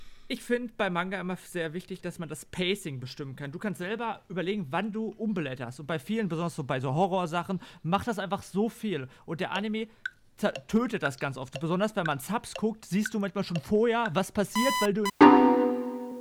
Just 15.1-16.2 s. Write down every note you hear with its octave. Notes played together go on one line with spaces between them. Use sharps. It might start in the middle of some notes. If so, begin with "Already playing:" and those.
B3 C4 D4 F4 G4 A#5